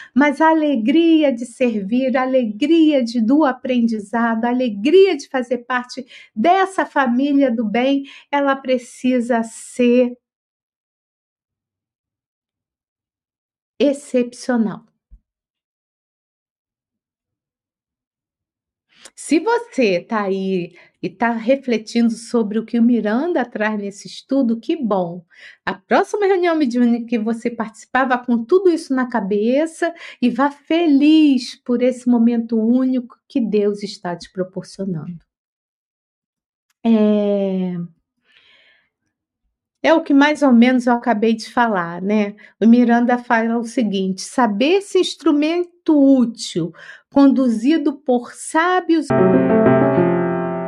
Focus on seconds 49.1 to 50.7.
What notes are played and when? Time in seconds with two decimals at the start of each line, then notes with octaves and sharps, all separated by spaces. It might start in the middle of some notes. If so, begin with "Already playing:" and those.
Already playing: C3 A3
49.18 F#3
49.33 C4
49.50 A3
49.66 C3
49.81 C#4
49.97 F3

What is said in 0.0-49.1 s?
mas a alegria de servir, a alegria de, do aprendizado, a alegria de fazer parte dessa família do bem, ela precisa ser excepcional. Se você está aí e está refletindo sobre o que o Miranda traz nesse estudo, que bom! A próxima reunião mediúnica que você participar, vá com tudo isso na cabeça e vá feliz por esse momento único que Deus está te proporcionando. É... É o que mais ou menos eu acabei de falar, né? O Miranda fala o seguinte: saber esse instrumento útil, conduzido por sábios